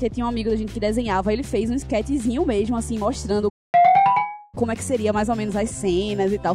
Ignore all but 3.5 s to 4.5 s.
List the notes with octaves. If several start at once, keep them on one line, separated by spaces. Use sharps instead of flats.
F5
F#5
G5
B5
G#5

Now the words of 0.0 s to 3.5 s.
Aí tinha um amigo da gente que desenhava, ele fez um sketchzinho mesmo, assim, mostrando